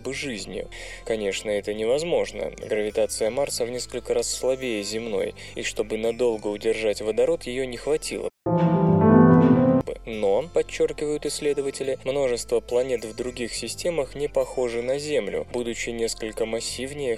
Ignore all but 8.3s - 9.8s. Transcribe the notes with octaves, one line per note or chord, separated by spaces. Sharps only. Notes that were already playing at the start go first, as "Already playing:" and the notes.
E3 F3
E3
G3
G2
A3
E3 B3
A3
C3 B3
C3
C4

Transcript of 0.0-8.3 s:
бы жизнью. Конечно, это невозможно. Гравитация Марса в несколько раз слабее земной, и чтобы надолго удержать водород, ее не хватило